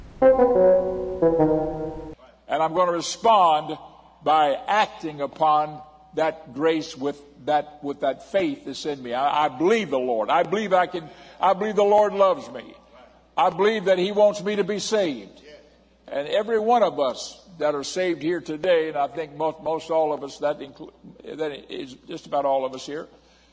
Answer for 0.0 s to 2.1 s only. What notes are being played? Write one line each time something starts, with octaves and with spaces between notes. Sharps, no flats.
C4
B3
F#3
E3
D#3